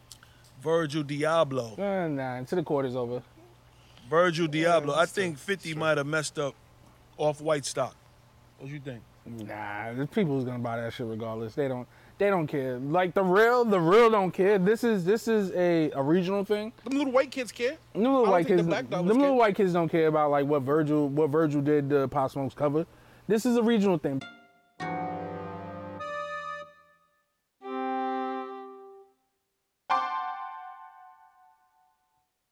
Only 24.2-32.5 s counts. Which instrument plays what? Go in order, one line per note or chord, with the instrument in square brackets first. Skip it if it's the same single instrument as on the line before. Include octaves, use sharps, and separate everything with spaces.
[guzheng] F5
[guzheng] E2 F#4 [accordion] G2 F3
[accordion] D5 D#6
[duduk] C4 [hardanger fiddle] G4
[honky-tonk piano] F#5 G5 A5 C6 D6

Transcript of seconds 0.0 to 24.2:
Virgil Diablo. Nah, nah, until the quarter's over. Virgil Diablo. I think true. 50 might have messed up off white stock. What you think? Nah, the people who's gonna buy that shit regardless. They don't. They don't care. Like the real, the real don't care. This is this is a, a regional thing. Them little white kids care. Them little white kids, the them little care. white kids don't care about like what Virgil, what Virgil did to Pop Smoke's cover. This is a regional thing.